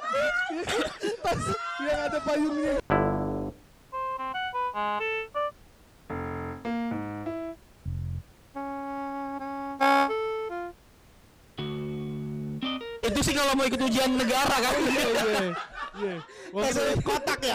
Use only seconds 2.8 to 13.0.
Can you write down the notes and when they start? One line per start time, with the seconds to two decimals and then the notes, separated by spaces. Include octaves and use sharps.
2.90 G1 D3 E4
3.93 C5
4.18 C4
4.34 F#5
4.54 B4
4.75 G#3
5.00 A4
5.35 D5
6.10 F1
6.65 A#3
6.91 G#2
7.26 E4
7.86 F1
8.56 C#4
9.40 C#4
9.80 C#4
10.09 A4
10.50 F4
11.59 D2 F#4
12.63 C4 D5 D#5
12.81 A#4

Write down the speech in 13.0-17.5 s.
Itu sih kalau mau ikut ujian negara kan. Iya. Iya. Tas kotak ya?